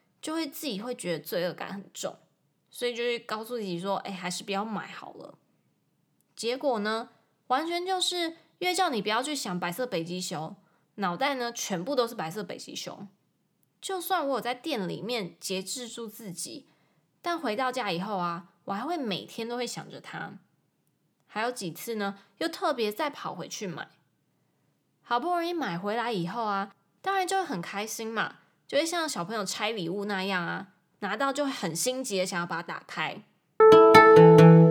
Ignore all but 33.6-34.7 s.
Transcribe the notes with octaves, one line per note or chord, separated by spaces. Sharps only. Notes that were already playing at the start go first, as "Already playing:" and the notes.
Already playing: A4
E4
A4
E3
E3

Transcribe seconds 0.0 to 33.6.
就会自己会觉得罪恶感很重，所以就是告诉自己说，哎，还是不要买好了。结果呢，完全就是越叫你不要去想白色北极熊，脑袋呢全部都是白色北极熊。就算我有在店里面节制住自己。但回到家以后啊，我还会每天都会想着它。还有几次呢，又特别再跑回去买。好不容易买回来以后啊，当然就会很开心嘛，就会像小朋友拆礼物那样啊，拿到就会很心急的想要把它打开。